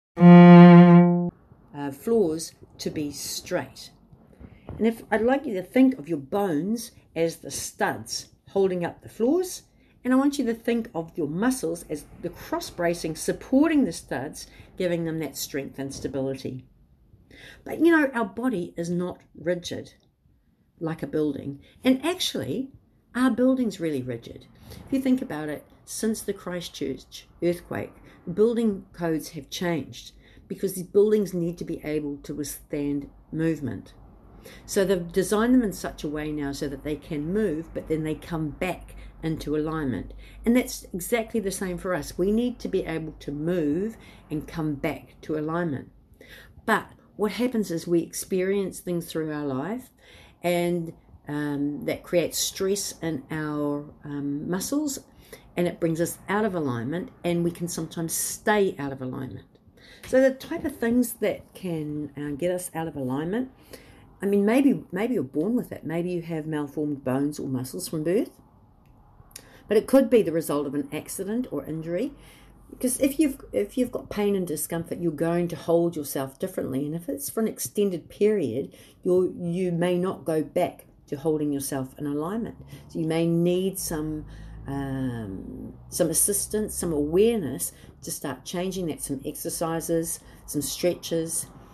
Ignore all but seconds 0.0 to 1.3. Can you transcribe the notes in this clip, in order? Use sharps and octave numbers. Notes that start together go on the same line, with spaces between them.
F3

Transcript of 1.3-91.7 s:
uh, floors to be straight. And if I'd like you to think of your bones as the studs holding up the floors, and I want you to think of your muscles as the cross bracing supporting the studs, giving them that strength and stability. But you know, our body is not rigid like a building. And actually, our building's really rigid. If you think about it, since the Christchurch earthquake, building codes have changed because these buildings need to be able to withstand movement. So they've designed them in such a way now so that they can move, but then they come back into alignment. And that's exactly the same for us. We need to be able to move and come back to alignment. But what happens is we experience things through our life and um, that creates stress in our um, muscles and it brings us out of alignment and we can sometimes stay out of alignment. So the type of things that can uh, get us out of alignment I mean, maybe maybe you're born with it. Maybe you have malformed bones or muscles from birth. But it could be the result of an accident or injury. Because if you've if you've got pain and discomfort, you're going to hold yourself differently. And if it's for an extended period, you you may not go back to holding yourself in alignment. So you may need some um, some assistance, some awareness to start changing that. Some exercises, some stretches,